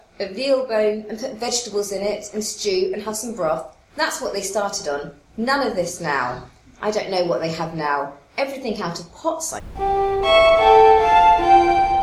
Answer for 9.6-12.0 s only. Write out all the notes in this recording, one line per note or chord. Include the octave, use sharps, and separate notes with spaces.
G4
E5 C#6
A4 G5
F5 A5
F4 G5